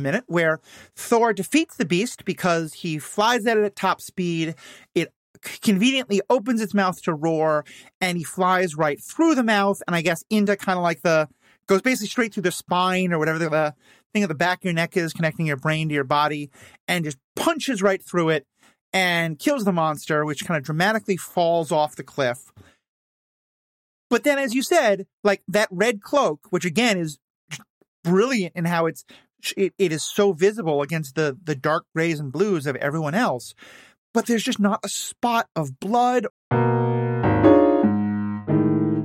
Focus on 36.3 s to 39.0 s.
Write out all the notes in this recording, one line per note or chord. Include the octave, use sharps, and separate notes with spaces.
B2 A#3
G#1 D#2
D4 D#4 F4 G#4 C#5
G#2
A2 D#3 G#3